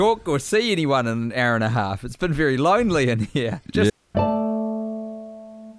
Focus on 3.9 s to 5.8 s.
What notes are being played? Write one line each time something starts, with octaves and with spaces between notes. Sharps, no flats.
A3 D5 A5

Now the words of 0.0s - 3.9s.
talk or see anyone in an hour and a half. It's been very lonely in here. Just